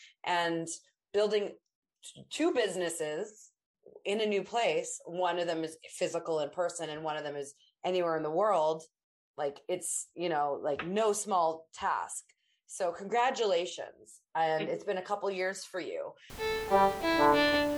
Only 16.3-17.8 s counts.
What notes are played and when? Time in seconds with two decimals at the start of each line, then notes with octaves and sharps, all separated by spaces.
16.39 A4
16.70 G3 G4
17.02 E4
17.17 D3
17.34 D4